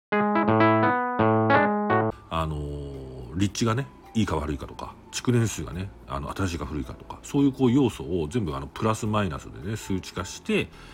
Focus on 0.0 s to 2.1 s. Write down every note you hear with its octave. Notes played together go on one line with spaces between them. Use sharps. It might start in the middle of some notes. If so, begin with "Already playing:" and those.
G#3 G#4
E4
A2
E4
B3
A2
C#4
G#3 D4
A2 F#4